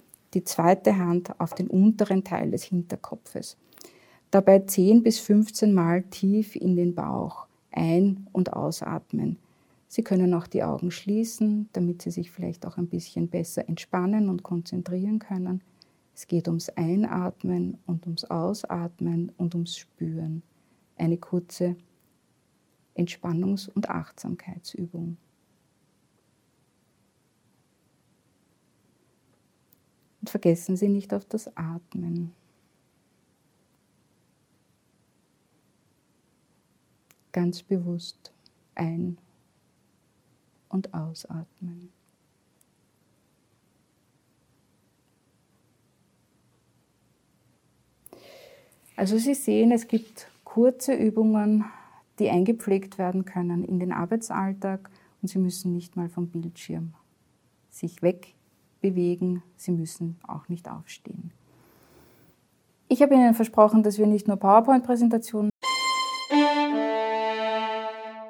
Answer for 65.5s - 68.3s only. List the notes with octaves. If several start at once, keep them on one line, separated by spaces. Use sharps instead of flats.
C6
D4
A3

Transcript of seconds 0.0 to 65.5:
die zweite Hand auf den unteren Teil des Hinterkopfes. Dabei 10 bis 15 Mal tief in den Bauch ein- und ausatmen. Sie können auch die Augen schließen, damit Sie sich vielleicht auch ein bisschen besser entspannen und konzentrieren können. Es geht ums Einatmen und ums Ausatmen und ums Spüren. Eine kurze Entspannungs- und Achtsamkeitsübung. Und vergessen Sie nicht auf das Atmen. Ganz bewusst ein- und ausatmen. Also Sie sehen, es gibt kurze Übungen, die eingepflegt werden können in den Arbeitsalltag und Sie müssen nicht mal vom Bildschirm sich wegbewegen, Sie müssen auch nicht aufstehen. Ich habe Ihnen versprochen, dass wir nicht nur PowerPoint-Präsentationen